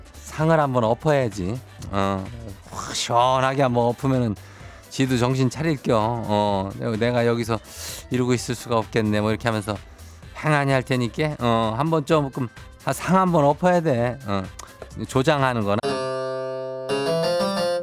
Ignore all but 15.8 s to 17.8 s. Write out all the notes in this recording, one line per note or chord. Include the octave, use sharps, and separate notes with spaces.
C#3
C3
C#3
E3
F3
G3
F3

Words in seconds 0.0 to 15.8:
상을 한번 엎어야지 어확 시원하게 한번 엎으면은 지도 정신 차릴 겸, 어, 내가 여기서 이러고 있을 수가 없겠네. 뭐 이렇게 하면서 행하니 할 테니까, 어, 한번 조금 상 한번 엎어야 돼. 어, 조장하는 건